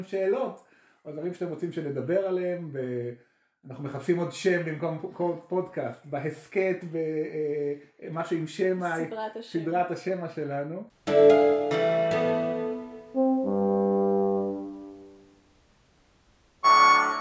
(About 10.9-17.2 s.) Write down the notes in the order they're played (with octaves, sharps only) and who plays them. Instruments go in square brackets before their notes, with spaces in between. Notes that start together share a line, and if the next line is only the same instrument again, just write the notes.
[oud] D3 D4 A4 [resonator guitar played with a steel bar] E4
[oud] G#4 [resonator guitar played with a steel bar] F5
[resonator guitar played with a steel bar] E3 G3 A3
[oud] B3 A4
[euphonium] C4
G2
[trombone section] A2 F#3 D4 [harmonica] C#6